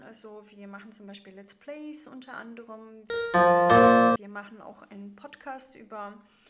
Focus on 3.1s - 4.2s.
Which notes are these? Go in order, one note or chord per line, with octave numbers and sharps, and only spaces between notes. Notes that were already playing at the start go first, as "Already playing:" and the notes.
Already playing: A#4
F3
A#2 C5